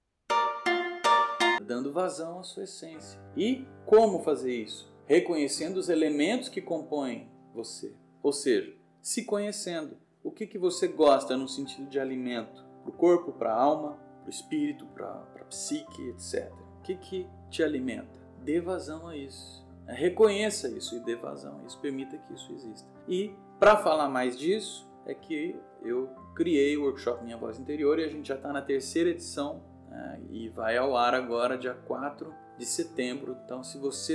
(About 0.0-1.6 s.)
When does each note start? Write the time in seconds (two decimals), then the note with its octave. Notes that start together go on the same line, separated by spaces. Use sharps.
0.30 A#4 D5
0.66 F4
1.04 A#4 D5
1.40 F4 A#5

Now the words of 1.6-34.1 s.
Dando vazão à sua essência. E como fazer isso? Reconhecendo os elementos que compõem você. Ou seja, se conhecendo. O que, que você gosta no sentido de alimento? Para o corpo, para a alma, para o espírito, para a psique, etc. O que, que te alimenta? Dê vazão a isso. Reconheça isso e dê vazão isso. Permita que isso exista. E para falar mais disso, é que eu criei o workshop Minha Voz Interior e a gente já está na terceira edição né, e vai ao ar agora, dia 4 de setembro. Então, se você